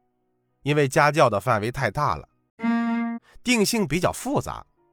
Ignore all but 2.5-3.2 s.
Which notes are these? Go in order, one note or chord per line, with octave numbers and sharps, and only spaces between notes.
A#3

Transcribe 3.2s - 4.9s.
定性比较复杂，